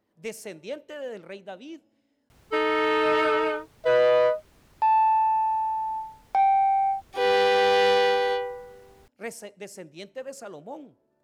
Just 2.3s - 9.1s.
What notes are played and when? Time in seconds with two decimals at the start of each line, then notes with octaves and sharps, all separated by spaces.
2.53 D#4 A4
3.86 B4 D#5
4.82 A5
6.35 G5
7.18 G4 B4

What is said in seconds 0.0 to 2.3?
descendiente del rey David,